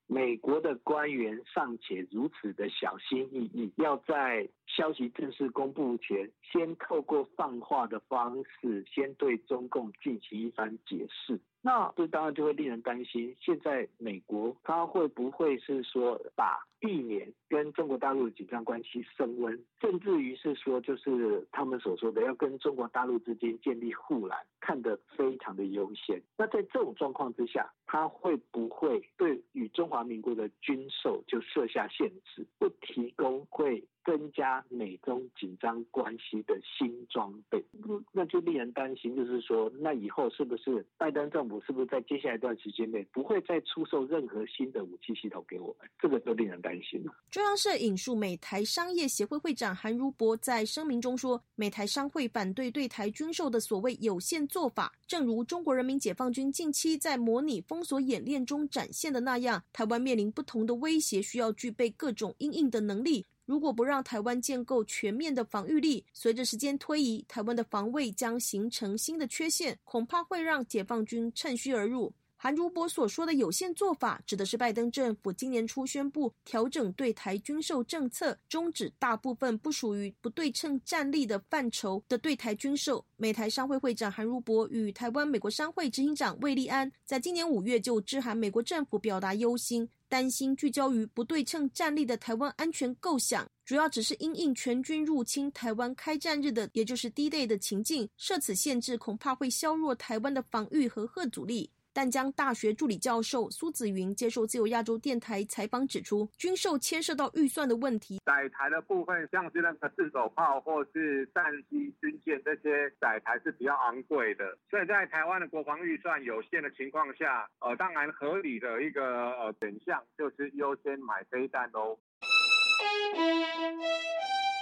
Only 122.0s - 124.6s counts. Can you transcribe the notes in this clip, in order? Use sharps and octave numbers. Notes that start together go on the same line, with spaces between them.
E6
G#4
E4
E5
G5